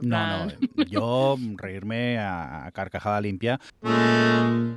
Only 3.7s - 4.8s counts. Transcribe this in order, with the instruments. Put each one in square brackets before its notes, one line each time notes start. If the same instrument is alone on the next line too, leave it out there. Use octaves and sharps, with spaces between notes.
[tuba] A#2 [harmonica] G#3 A3 C#4